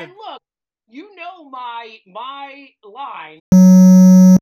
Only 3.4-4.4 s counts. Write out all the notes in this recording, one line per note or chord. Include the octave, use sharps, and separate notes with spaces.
F#3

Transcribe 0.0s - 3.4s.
And look, you know my my line.